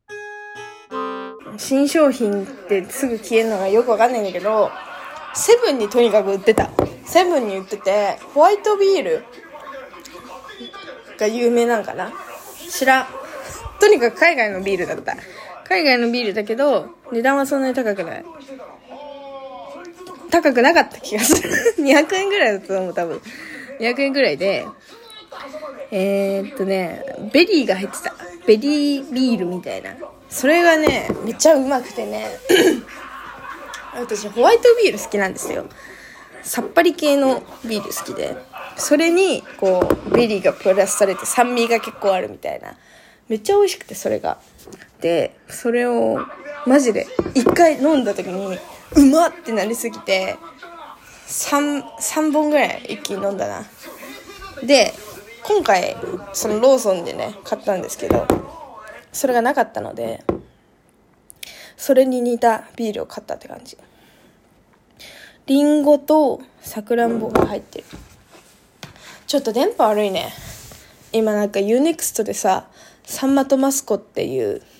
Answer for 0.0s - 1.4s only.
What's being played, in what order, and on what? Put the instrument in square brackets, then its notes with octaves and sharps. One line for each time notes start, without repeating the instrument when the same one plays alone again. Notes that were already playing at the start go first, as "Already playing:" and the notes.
[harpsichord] G#4 [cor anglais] G#5
[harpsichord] E4 G#4 A4
[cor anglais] G3 [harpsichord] C4 [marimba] A4 C6 D#6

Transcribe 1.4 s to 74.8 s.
新商品ってすぐ消えるのがよくわかんないんだけどセブンにとにかく売ってた。セブンに売っててホワイトビールが有名なんかな？知らん。とにかく海外のビールだった。海外のビールだけど値段はそんなに高くない。高くなかった気がする。200円ぐらいだと思う多分。200円ぐらいで えー、っとねベリーが入ってた。ベリービールみたいな。それがねめっちゃうまくてね。私ホワイトビール好きなんですよ。さっぱり系のビール好きで。それにこうベリーがプラスされて酸味が結構あるみたいな。めっちゃ美味しくてそれが。でそれをマジで一回飲んだ時にうまってなりすぎて 3, 3本ぐらい一気に飲んだな。で今回そのローソンでね買ったんですけどそれがなかったのでそれに似たビールを買ったって感じ。りんごとさくらんぼが入ってる。ちょっと電波悪いね。今なんか UNEXT でさ サンマとマスコっていう